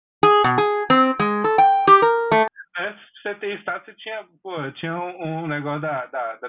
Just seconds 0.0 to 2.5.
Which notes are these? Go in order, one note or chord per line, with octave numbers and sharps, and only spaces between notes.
G#4
B2
G#4
C4
G#3
A4
G5
G4
A#4
A3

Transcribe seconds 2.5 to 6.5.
Antes de você ter status, você tinha, pô, tinha um, um negócio da, da, da